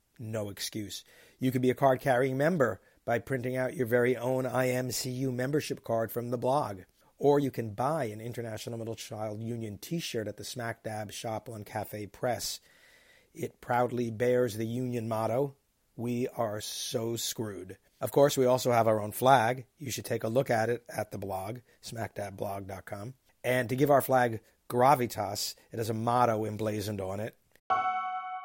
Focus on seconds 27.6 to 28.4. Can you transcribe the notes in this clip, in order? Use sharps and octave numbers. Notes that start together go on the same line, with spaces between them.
F#5 C#6 E6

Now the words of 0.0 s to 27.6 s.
no excuse. You can be a card carrying member by printing out your very own IMCU membership card from the blog. Or you can buy an International Middle Child Union t shirt at the Smack Dab shop on Cafe Press. It proudly bears the union motto We are so screwed. Of course, we also have our own flag. You should take a look at it at the blog, smackdabblog.com. And to give our flag gravitas, it has a motto emblazoned on it,